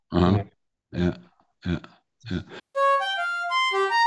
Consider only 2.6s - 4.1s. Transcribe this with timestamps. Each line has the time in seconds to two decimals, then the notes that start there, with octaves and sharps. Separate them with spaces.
2.76 C#5
3.01 G5
3.18 F5
3.51 C6
3.73 G4
3.90 A#5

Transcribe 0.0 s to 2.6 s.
Uh-huh. know? Yeah, yeah, yeah.